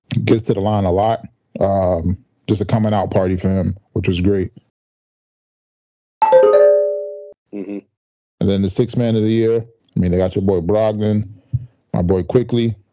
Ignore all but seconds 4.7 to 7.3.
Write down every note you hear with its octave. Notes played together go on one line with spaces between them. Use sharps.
A5
C5
G#4
D5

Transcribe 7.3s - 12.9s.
Mm-hmm. And then the six man of the year. I mean, they got your boy Brogdon, my boy Quickley,